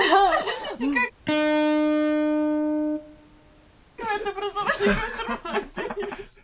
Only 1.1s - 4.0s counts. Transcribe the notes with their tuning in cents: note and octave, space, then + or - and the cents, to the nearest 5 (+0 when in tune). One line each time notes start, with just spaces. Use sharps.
D#4 -45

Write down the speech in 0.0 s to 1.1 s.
да. Как